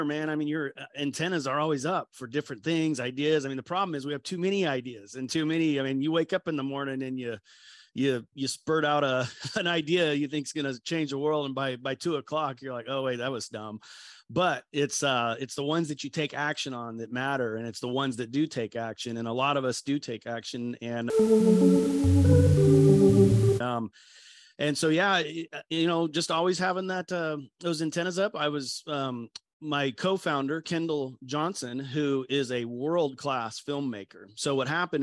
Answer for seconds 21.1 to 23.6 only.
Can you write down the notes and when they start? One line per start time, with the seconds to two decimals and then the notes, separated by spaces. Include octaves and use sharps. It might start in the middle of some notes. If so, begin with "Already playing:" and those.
Already playing: A4
21.19 A3
21.40 F#3
21.61 C#4
21.83 C#4
22.04 F#2
22.24 D3 B4
22.46 D3
22.57 G4
22.67 C#4
22.89 G3
23.09 A2
23.31 A2
23.43 G4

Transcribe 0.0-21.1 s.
man i mean your antennas are always up for different things ideas. I mean the problem is we have too many ideas and too many i mean you wake up in the morning and you you you spurt out a an idea you think's going to change the world and by by two o'clock you're like oh wait that was dumb but it's uh it's the ones that you take action on that matter and it's the ones that do take action and a lot of us do take action and